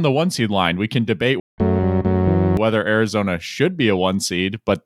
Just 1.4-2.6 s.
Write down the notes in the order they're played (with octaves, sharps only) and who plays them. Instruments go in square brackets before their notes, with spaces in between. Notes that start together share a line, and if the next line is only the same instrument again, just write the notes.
[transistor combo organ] F#2 [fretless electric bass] A3
[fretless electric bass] G3
[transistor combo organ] F#2 [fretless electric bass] A3
[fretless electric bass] E3